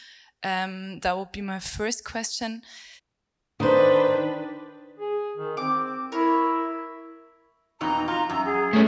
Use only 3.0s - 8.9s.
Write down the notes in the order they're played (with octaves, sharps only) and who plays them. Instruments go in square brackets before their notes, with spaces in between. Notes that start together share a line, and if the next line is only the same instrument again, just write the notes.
[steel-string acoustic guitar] D#3 C5 [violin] D4 B4
[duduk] G#4
D#3
[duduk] C4 [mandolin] D6
[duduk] E4 [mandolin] A#4 C#5
[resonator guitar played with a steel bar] F2 B2 D#4 [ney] A#5
[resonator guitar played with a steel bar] F4 [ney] A#5
[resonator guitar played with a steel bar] F#2 [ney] A#5
[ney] G#4
[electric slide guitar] A3 C#4